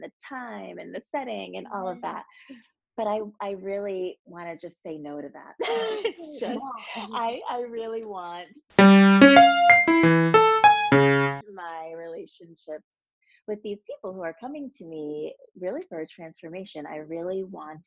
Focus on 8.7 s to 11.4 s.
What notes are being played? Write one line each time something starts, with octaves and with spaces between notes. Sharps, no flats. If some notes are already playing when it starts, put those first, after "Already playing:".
G3
C#4
F5
C7
E4
E3
A4
G#5
C#3